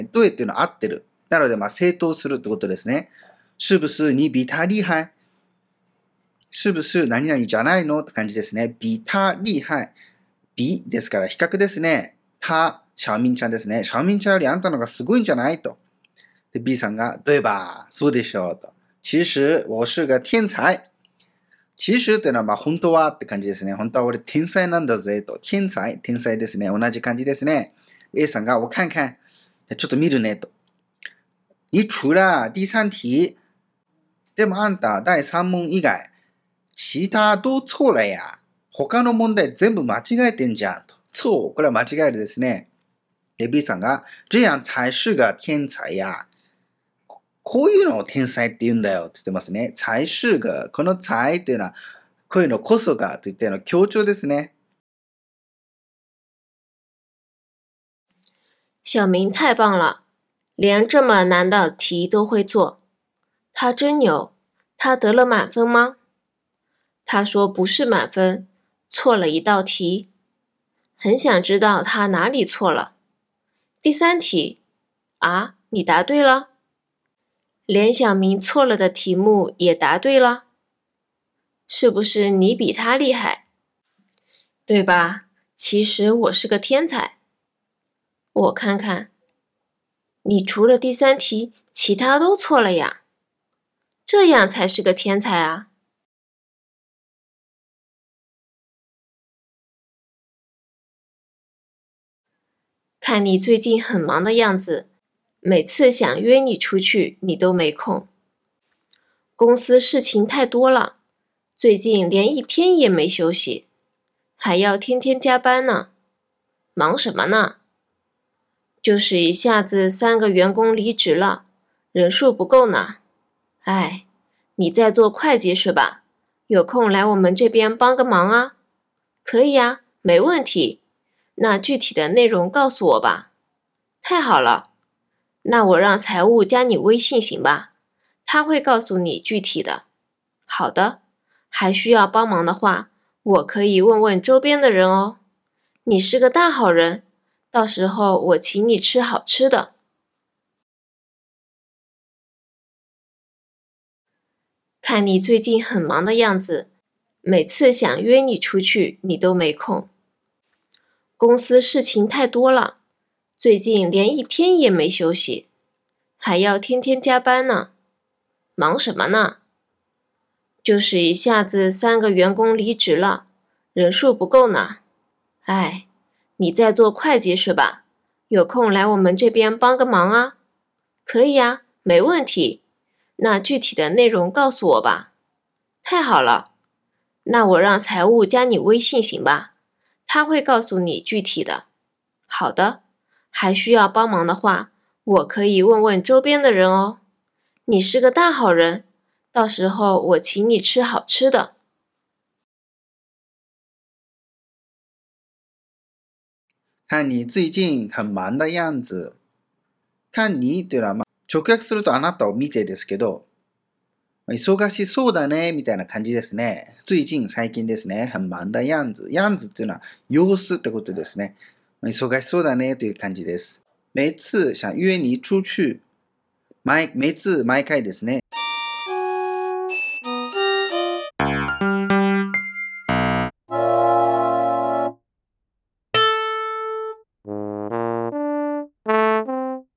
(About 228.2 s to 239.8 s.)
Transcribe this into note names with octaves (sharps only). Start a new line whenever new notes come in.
A#5 D6
F#4 G#5
E7
B3 A#5 D#6
G4 F6 A#6
F4 D5 D#5
C#2
F6
G3
G3
C7
B1
A#2 C#4 F4 E5
A4
G#2
A#2
D4
A3
C4